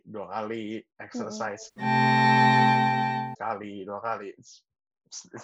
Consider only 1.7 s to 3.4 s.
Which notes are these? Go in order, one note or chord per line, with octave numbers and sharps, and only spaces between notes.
C3 A3 G5 A5 A#6